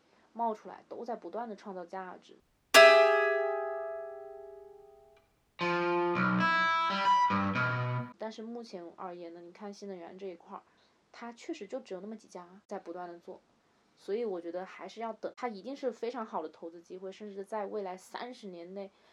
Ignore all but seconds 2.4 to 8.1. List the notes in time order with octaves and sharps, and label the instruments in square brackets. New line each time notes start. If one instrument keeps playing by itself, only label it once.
[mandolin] G4 G#4 E5
[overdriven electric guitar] F3
B1
E4
G3
B5
G2
B2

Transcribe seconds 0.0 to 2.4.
冒出来，都在不断的创造价值。